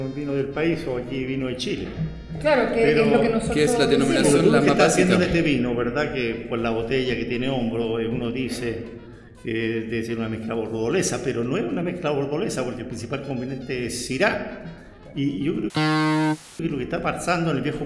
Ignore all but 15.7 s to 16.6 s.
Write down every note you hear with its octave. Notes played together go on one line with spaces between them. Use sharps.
D#3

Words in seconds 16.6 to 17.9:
que lo que está pasando en el viejo